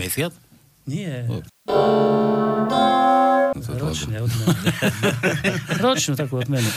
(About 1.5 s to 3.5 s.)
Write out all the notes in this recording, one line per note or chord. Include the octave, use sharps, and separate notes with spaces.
C#2 D3 G3 A3
C4 F4 C5 C#5